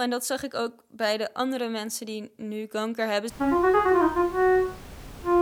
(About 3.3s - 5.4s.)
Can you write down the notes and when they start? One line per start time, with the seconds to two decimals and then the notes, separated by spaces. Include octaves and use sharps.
3.40 C#4
3.51 F4
3.63 F#4
3.74 G#4
3.85 F#4
3.94 F4
4.01 D#4
4.16 F4
4.31 F#4
5.23 F4